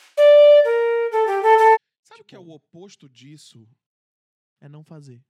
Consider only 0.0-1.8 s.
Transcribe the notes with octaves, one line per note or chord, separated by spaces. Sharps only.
D5
A#4
A4
G4
A4
A4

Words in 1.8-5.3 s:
Sabe o que é Tipo- o oposto disso? É não fazer.